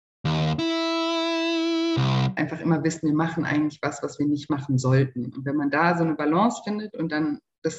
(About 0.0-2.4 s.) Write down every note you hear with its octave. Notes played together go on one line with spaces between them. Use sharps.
D#2
E4
C2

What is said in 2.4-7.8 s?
einfach immer wissen, wir machen eigentlich was, was wir nicht machen sollten. Und wenn man da so eine Balance findet und dann das